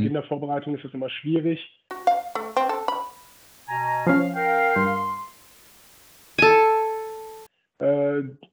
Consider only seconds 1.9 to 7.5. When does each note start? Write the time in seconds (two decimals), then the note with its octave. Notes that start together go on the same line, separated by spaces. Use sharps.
1.91 F#4
2.07 F5
2.35 A3
2.57 C4
2.69 A4
2.88 B5
3.68 B2 G#5 A#5
4.07 F3 C#4 F5
4.35 A#4 F5 G5
4.76 G2 C6
6.38 A4 G#5